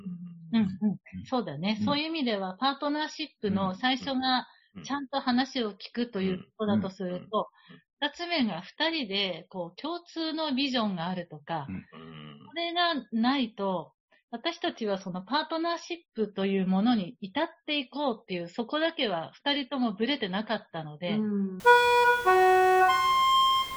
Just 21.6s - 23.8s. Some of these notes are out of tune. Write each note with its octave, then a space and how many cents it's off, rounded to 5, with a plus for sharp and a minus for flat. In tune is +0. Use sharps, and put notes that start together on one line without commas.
B4 -30
F#4 +10
C6 +20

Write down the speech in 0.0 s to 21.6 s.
うん、うん、そうだね、うん、そういう意味では、パートナーシップの最初が、ちゃんと話を聞くということだとすると、二つ目が二人で、こう、共通のビジョンがあるとか、それがないと、私たちはそのパートナーシップというものに至っていこうっていう、そこだけは二人ともブレてなかったので、